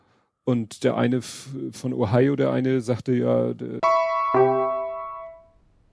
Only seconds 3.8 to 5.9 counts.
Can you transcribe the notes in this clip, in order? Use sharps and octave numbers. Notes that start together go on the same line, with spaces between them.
E5 B5 C#6
C3 G4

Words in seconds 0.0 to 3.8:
und der eine von Ohio, der eine sagte ja